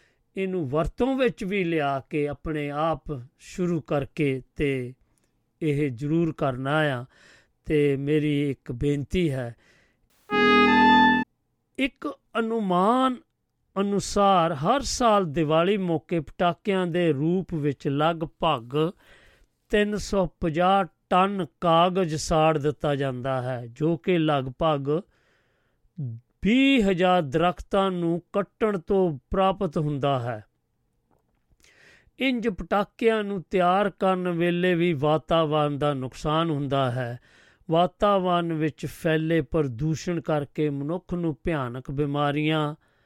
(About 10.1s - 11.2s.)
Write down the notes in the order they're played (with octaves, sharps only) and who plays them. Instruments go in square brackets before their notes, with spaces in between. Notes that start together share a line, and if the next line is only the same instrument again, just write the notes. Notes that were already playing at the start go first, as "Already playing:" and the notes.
[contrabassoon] E1 [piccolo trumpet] G#4
[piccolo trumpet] A5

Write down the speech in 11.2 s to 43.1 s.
ਇੱਕ ਅਨੁਮਾਨ ਅਨੁਸਾਰ ਹਰ ਸਾਲ ਦੀਵਾਲੀ ਮੌਕੇ ਪਟਾਕਿਆਂ ਦੇ ਰੂਪ ਵਿੱਚ ਲਗਭਗ 350 ਟਨ ਕਾਗਜ਼ ਸਾੜ ਦਿੱਤਾ ਜਾਂਦਾ ਹੈ, ਜੋ ਕਿ ਲਗਭਗ 20000 ਦਰਖਤਾਂ ਨੂੰ ਕੱਟਣ ਤੋਂ ਪ੍ਰਾਪਤ ਹੁੰਦਾ ਹੈ। ਇੰਜ ਪਟਾਕਿਆਂ ਨੂੰ ਤਿਆਰ ਕਰਨ ਵੇਲੇ ਵੀ ਵਾਤਾਵਰਣ ਦਾ ਨੁਕਸਾਨ ਹੁੰਦਾ ਹੈ। ਵਾਤਾਵਰਣ ਵਿੱਚ ਫੈਲੇ ਪ੍ਰਦੂਸ਼ਣ ਕਰਕੇ ਮਨੁੱਖ ਨੂੰ ਭਿਆਨਕ ਬਿਮਾਰੀਆਂ